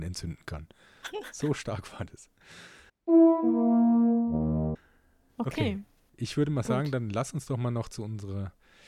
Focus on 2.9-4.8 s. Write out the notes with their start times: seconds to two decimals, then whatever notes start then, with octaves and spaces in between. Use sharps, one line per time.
3.09 E4
3.44 A#3
4.29 D#2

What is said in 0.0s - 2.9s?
entzünden kann. So stark war das.